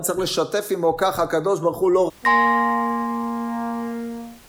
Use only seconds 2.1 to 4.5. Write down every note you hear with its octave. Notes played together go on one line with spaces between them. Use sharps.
A#3 G#5 C6 A#6